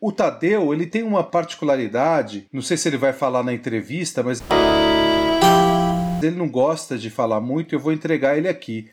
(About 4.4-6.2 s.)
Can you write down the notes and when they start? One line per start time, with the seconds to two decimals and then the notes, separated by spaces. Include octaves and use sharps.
4.51 D2 E4 B4 D#5 A#5
5.42 F3 G4 G5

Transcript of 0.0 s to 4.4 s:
O Tadeu, ele tem uma particularidade, não sei se ele vai falar na entrevista, mas